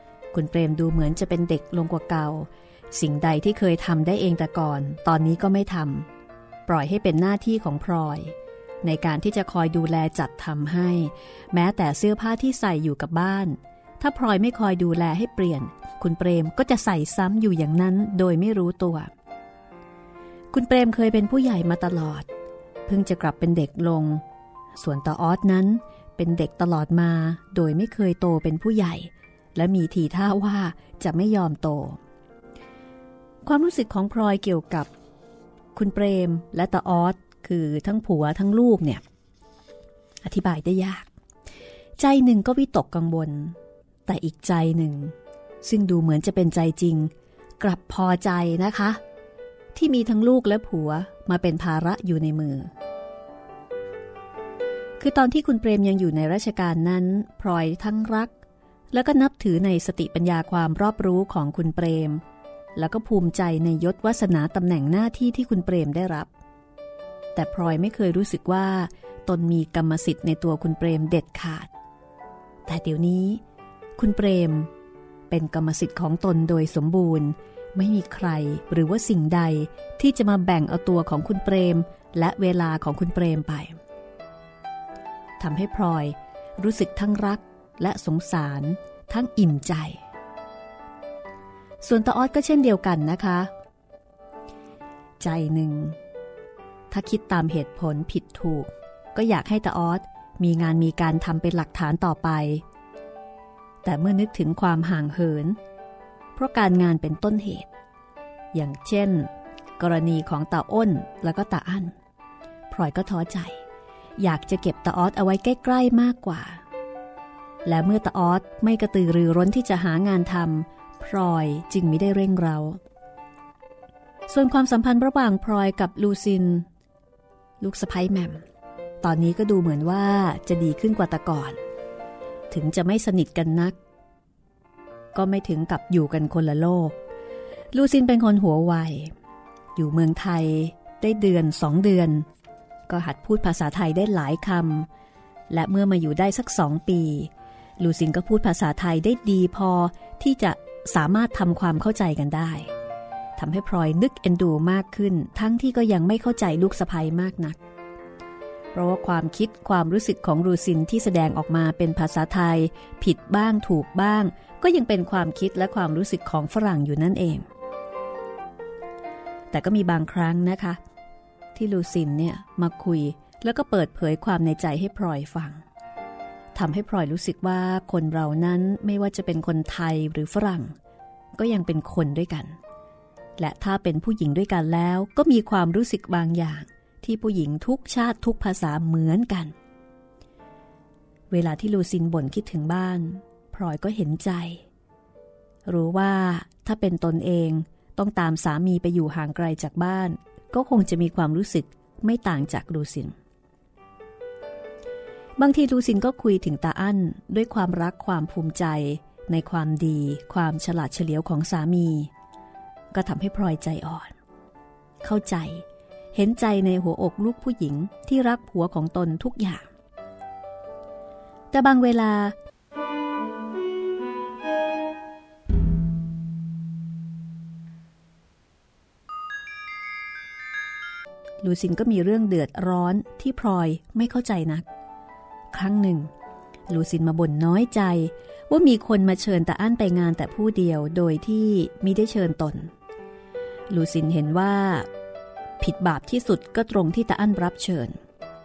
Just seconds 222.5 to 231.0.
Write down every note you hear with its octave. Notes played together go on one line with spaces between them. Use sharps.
D4 B4
A3
F#4
B3
D#4 G#5
E3 A3
D#6
G#6
D7
C7
C#7
G6
A6
G#6
F6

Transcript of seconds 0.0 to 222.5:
คุณเปรมดูเหมือนจะเป็นเด็กลงกว่าเก่าสิ่งใดที่เคยทำได้เองแต่ก่อน ตอนนี้ก็ไม่ทำปล่อยให้เป็นหน้าที่ของพลอยในการที่จะคอยดูแลจัดทำให้แม้แต่เสื้อผ้าที่ใส่อยู่กับบ้านถ้าพลอยไม่คอยดูแลให้เปลี่ยนคุณเปรมก็จะใส่ซ้ำอยู่อย่างนั้นโดยไม่รู้ตัวคุณเปรมเคยเป็นผู้ใหญ่มาตลอดเพิ่งจะกลับเป็นเด็กลงส่วนตาออสนั้นเป็นเด็กตลอดมาโดยไม่เคยโตเป็นผู้ใหญ่และมีทีท่าว่าจะไม่ยอมโตความรู้สึกของพลอยเกี่ยวกับคุณเปรมและตาออสคือทั้งผัวทั้งลูกเนี่ยอธิบายได้ยากใจหนึ่งก็วิตกกังวลแต่อีกใจหนึ่งซึ่งดูเหมือนจะเป็นใจจริงกลับพอใจนะคะที่มีทั้งลูกและผัวมาเป็นภาระอยู่ในมือคือตอนที่คุณเปรมยังอยู่ในราชการนั้นพลอยทั้งรักแล้วก็นับถือในสติปัญญาความรอบรู้ของคุณเปรมแล้วก็ภูมิใจในยศวาสนาตำแหน่งหน้าที่ที่คุณเปรมได้รับแต่พลอยไม่เคยรู้สึกว่าตนมีกรรมสิทธิ์ในตัวคุณเปรมเด็ดขาดแต่เดี๋ยวนี้คุณเปรมเป็นกรรมสิทธิ์ของตนโดยสมบูรณ์ไม่มีใครหรือว่าสิ่งใดที่จะมาแบ่งเอาตัวของคุณเปรมและเวลาของคุณเปรมไปทำให้พลอยรู้สึกทั้งรักและสงสารทั้งอิ่มใจส่วนตาออดก็เช่นเดียวกันนะคะใจหนึ่งถ้าคิดตามเหตุผลผิดถูกก็อยากให้ตาออดมีงานมีการทำเป็นหลักฐานต่อไปแต่เมื่อนึกถึงความห่างเหินเพราะการงานเป็นต้นเหตุอย่างเช่นกรณีของตาอ้นแล้วก็ตาอั้นพลอยก็ท้อใจอยากจะเก็บตาออสเอาไว้ใกล้ๆมากกว่าและเมื่อตาออสไม่กระตือรือร้นที่จะหางานทำพลอยจึงไม่ได้เร่งเราส่วนความสัมพันธ์ระหว่างพลอยกับลูซินลูกสะพ้ยแมมตอนนี้ก็ดูเหมือนว่าจะดีขึ้นกว่าแต่ก่อนถึงจะไม่สนิทกันนักก็ไม่ถึงกับอยู่กันคนละโลกลูซินเป็นคนหัวไวอยู่เมืองไทยได้เดือนสองเดือนก็หัดพูดภาษาไทยได้หลายคำ และเมื่อมาอยู่ได้สักสองปีลูซินก็พูดภาษาไทยได้ดีพอที่จะสามารถทำความเข้าใจกันได้ทำให้พลอยนึกเอ็นดูมากขึ้น ทั้งที่ก็ยังไม่เข้าใจลูกสะพ้ยมากนักเพราะว่าความคิดความรู้สึกของลูซินที่แสดงออกมาเป็นภาษาไทยผิดบ้างถูกบ้างก็ยังเป็นความคิดและความรู้สึกของฝรั่งอยู่นั่นเองแต่ก็มีบางครั้งนะคะที่ลูซินเนี่ยมาคุยแล้วก็เปิดเผยความในใจให้พลอยฟังทำให้พลอยรู้สึกว่าคนเรานั้นไม่ว่าจะเป็นคนไทยหรือฝรั่งก็ยังเป็นคนด้วยกันและถ้าเป็นผู้หญิงด้วยกันแล้วก็มีความรู้สึกบางอย่างที่ผู้หญิงทุกชาติทุกภาษาเหมือนกันเวลาที่ลูซินบ่นคิดถึงบ้านพลอยก็เห็นใจรู้ว่าถ้าเป็นตนเองต้องตามสามีไปอยู่ห่างไกลจากบ้านก็คงจะมีความรู้สึกไม่ต่างจากลูซินบางทีลูซินก็คุยถึงตาอั้นด้วยความรักความภูมิใจในความดีความฉลาดเฉลียวของสามีก็ทำให้พลอยใจอ่อนเข้าใจเห็นใจในหัวอกลูกผู้หญิงที่รักผัวของตนทุกอย่างแต่บางเวลา